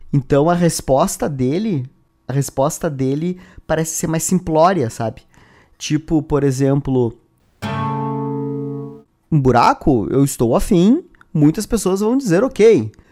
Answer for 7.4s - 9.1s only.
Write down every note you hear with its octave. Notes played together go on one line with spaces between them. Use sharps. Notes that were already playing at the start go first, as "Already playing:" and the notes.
C#3 A3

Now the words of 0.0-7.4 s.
Então a resposta dele a resposta dele parece ser mais simplória, sabe? Tipo, por exemplo,